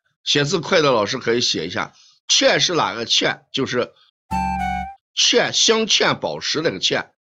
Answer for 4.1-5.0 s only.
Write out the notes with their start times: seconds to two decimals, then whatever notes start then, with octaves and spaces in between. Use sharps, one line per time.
4.31 C#2 F#3 G5 A5
4.59 F#5